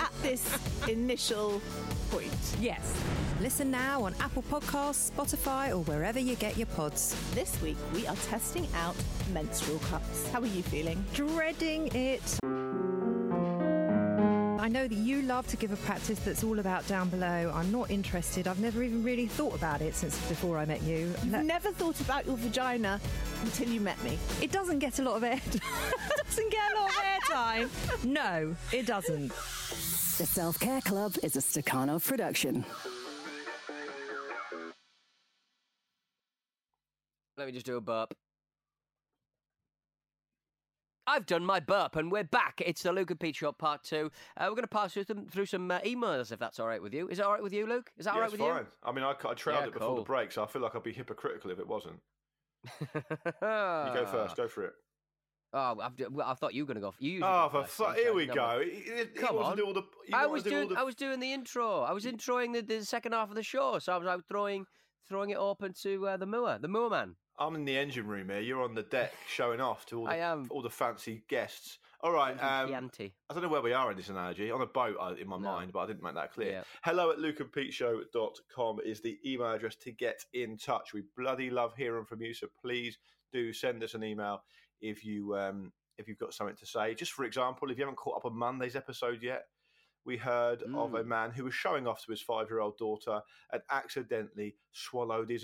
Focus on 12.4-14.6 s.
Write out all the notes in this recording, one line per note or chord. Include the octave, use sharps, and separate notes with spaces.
C3
F#3
A#3
F3
D#4
G#2
G#3